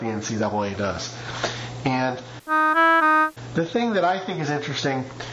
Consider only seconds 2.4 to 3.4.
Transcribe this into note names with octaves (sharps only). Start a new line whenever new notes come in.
D#4
E4
D#4